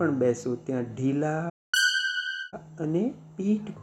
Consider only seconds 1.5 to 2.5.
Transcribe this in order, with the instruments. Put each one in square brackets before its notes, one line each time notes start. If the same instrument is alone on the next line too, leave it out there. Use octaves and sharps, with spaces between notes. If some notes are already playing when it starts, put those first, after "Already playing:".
[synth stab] F#6 G6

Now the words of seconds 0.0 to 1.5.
પણ બેસો ત્યાં ઢીલા